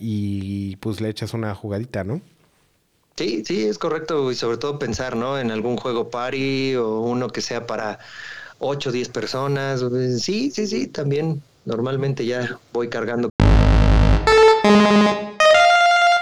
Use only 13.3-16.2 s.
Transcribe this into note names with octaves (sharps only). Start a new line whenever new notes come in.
G#1
A4
G#3
D#5
F5